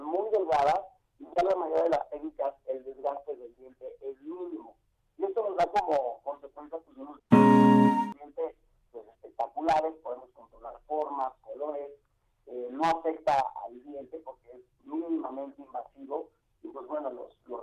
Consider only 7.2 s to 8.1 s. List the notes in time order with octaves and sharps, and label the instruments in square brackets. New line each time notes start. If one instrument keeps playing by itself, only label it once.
[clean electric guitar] B2 G#3 C#4 [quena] A#5